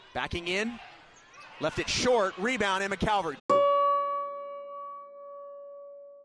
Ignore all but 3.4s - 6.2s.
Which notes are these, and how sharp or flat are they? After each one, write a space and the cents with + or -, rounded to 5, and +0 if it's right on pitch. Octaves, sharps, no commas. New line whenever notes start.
C#5 +40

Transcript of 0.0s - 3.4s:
Backing in. Left it short. Rebound, Emma Calvert.